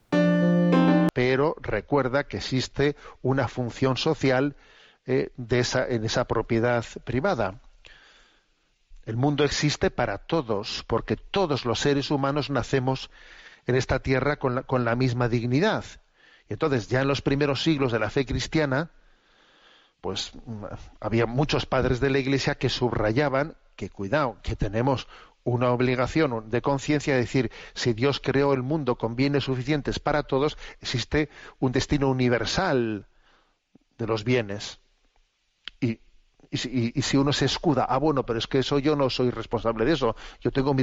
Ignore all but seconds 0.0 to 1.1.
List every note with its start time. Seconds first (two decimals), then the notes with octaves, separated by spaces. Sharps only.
0.12 F3 D4
0.42 F3
0.72 C4 D#4
0.88 D4